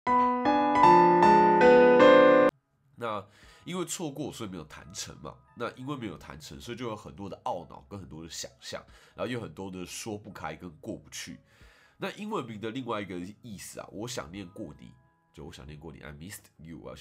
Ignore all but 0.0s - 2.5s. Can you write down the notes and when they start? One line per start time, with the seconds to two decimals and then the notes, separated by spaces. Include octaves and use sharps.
0.07 B3 B5
0.45 D4 G#5
0.75 B5
0.83 F3 A5
1.22 G#3 A5
1.61 B3 B4
1.99 D4 C5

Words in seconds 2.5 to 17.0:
那因为错过，所以没有谈成嘛。那因为没有谈成，所以就有很多的懊恼跟很多的想象，然后有很多的说不开跟过不去。那英文名的另外一个意思啊，我想念过你。我想念过你，I missed you 啊！